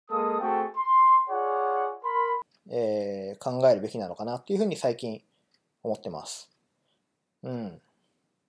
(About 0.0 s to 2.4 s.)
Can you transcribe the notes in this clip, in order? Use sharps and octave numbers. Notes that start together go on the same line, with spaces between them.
G#3 A#3 A4 D#6
A3 C4 F#4 G#4 A4 G5
C6
F4 G#4 C#5 D5 F#5
A#4 B5 C6